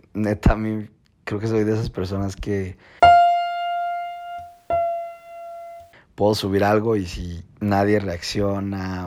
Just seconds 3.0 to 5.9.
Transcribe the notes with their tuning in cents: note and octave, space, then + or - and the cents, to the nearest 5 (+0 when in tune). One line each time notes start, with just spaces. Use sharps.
F5 -5
F5 -45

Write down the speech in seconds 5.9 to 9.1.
puedo subir algo y si nadie reacciona